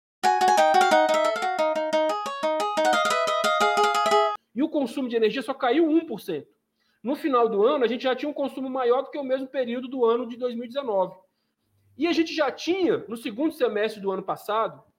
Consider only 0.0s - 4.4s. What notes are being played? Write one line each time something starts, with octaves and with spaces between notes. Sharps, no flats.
F#4 G#5
F#4
G#5
D#4 G5
F#4
F5
D#4 F#5
D#4
E5
A4
F5
F#4
D#4
D#4
D#4
G#4
C#5
D#4
G#4
D#4
F#5
D#5 F5
F5
B4 E5
D#5 E5
D#5 F5
G#4 F5
G#4
F5
G#4
E5
G#4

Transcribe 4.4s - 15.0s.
e o consumo de energia só caiu 1%. No final do ano, a gente já tinha um consumo maior do que o mesmo período do ano de 2019. E a gente já tinha, no segundo semestre do ano passado,